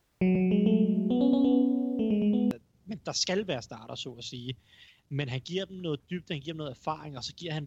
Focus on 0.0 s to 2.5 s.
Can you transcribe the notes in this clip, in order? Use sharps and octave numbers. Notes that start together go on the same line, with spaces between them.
F#3
F#3
G#3
A3
B3
C#4
C#4
B3
A3
G#3
G#3
B3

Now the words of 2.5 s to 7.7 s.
men der skal være starter, så at sige. Men han giver dem noget dybde, han giver dem noget erfaring, og så giver han